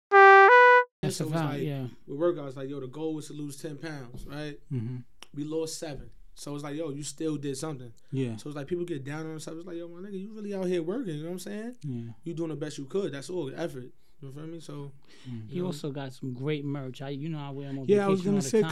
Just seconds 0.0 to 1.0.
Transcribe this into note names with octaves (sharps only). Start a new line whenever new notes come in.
G4
B4